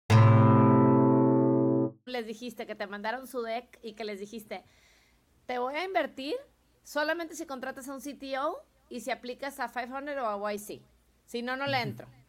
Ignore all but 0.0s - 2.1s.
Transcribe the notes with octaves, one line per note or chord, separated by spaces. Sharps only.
A2 C3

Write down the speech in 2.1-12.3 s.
les dijiste que te mandaron su deck y que les dijiste, te voy a invertir solamente si contratas a un CTO y si aplicas a 500 o a YC. Si no, no le entro.